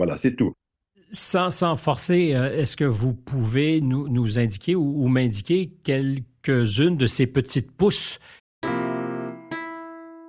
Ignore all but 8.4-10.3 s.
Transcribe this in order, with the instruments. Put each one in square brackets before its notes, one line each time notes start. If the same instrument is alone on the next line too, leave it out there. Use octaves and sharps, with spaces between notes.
[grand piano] C3 F3 A#3 [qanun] E4
[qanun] E4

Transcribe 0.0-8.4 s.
Voilà, c'est tout. Sans, sans forcer, euh, est-ce que vous pouvez nous, nous indiquer ou, ou m'indiquer quelques-unes de ces petites pousses